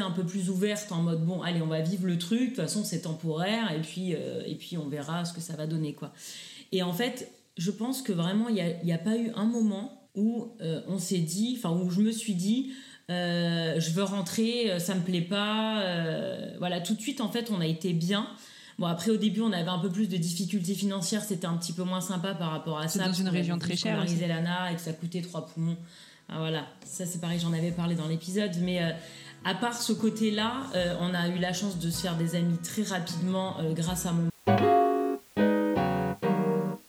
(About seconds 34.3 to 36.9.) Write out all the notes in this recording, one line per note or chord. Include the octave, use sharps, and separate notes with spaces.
A2 G3 A#3 C#5 F#5
A#3 C#4 F4 F#4 G#4
G#3 D#4 B4 D5
E2 C#3 F#3 G5
D#3 F#3 G3 A#3